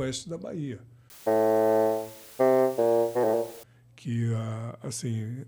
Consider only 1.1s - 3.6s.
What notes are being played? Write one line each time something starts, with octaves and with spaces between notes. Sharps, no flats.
A2
C3
A#2
B2
A2
A#2